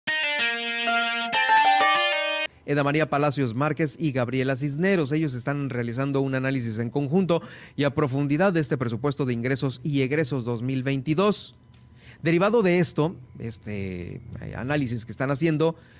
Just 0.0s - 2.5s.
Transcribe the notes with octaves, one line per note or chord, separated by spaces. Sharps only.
D#4
D4
A#3
F5
C4 A5
A5
D4
G5
D#4 D5
F4
D#4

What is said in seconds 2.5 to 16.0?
Eda María Palacios Márquez y Gabriela Cisneros. Ellos están realizando un análisis en conjunto y a profundidad de este presupuesto de ingresos y egresos 2022. Derivado de esto, este eh, análisis que están haciendo,